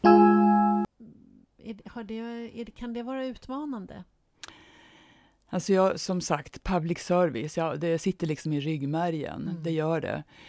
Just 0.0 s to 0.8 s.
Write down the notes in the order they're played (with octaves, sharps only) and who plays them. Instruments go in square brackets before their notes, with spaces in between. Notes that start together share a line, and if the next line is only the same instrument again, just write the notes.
[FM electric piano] G#3 F4 G#5 E6